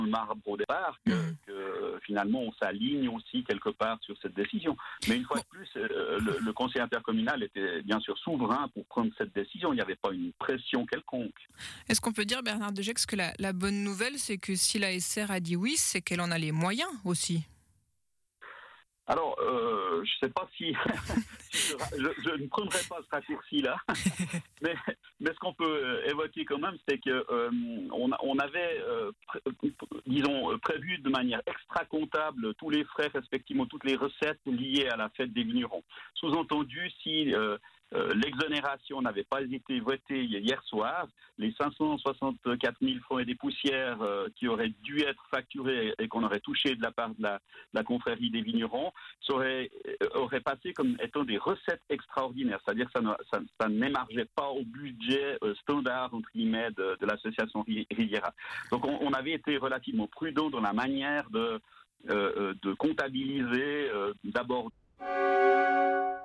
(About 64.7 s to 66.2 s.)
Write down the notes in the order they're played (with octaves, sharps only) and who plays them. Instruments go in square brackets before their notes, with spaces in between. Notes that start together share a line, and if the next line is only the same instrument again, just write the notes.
[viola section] C#4 G4 C#5 [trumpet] F#5